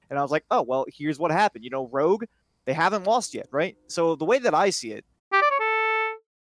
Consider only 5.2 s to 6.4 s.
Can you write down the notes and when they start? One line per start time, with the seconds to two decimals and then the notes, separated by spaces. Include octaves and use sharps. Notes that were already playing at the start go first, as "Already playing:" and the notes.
5.33 G4
5.42 D5
5.51 C#5
5.60 A4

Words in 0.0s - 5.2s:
And I was like, "Oh, well, here's what happened. You know, Rogue, they haven't lost yet, right? So the way that I see it